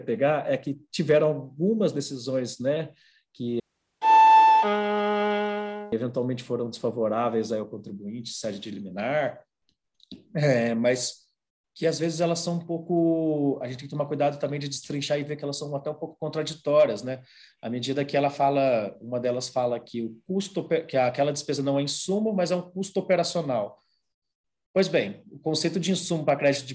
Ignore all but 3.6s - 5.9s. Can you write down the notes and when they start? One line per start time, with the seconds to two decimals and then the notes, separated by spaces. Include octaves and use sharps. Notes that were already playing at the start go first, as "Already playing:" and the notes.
4.04 A5
4.67 G#3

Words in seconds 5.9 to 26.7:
eventualmente foram desfavoráveis ao contribuinte, sede de liminar, é, mas que às vezes elas são um pouco. A gente tem que tomar cuidado também de destrinchar e ver que elas são até um pouco contraditórias, né? À medida que ela fala, uma delas fala que o custo, que aquela despesa não é insumo, mas é um custo operacional. Pois bem, o conceito de insumo para crédito de